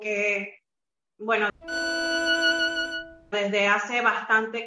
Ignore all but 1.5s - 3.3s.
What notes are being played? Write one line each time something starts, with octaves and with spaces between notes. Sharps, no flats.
E4 F#6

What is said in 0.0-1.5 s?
que bueno